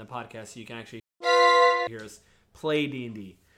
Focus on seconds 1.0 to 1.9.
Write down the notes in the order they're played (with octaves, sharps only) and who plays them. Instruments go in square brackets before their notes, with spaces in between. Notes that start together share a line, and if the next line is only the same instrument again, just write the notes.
[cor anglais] F4 [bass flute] B4 [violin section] F5 B6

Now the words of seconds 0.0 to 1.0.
the podcast so you can actually